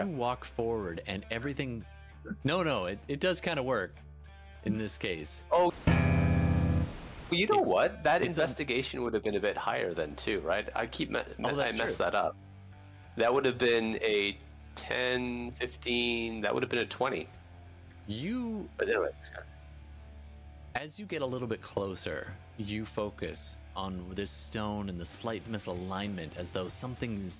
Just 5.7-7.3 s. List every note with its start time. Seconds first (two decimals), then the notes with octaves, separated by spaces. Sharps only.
5.87 E2 G2 C3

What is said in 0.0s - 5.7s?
Okay. walk forward, and everything. No, no, it, it does kind of work in this case. Oh,